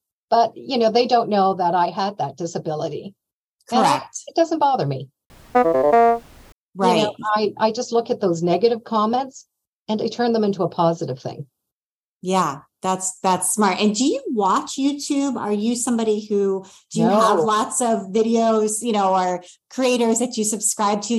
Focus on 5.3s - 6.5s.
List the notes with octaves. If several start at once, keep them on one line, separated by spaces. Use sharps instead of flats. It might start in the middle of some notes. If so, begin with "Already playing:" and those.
B3
E3
C3
D3
A#3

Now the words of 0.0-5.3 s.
But you know, they don't know that I had that disability. Correct. it doesn't bother me.